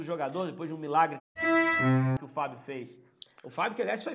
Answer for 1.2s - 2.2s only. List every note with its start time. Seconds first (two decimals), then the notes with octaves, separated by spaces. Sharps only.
1.40 E4 E5
1.80 C3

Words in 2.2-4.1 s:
que o Fábio fez. O Fábio que aliás foi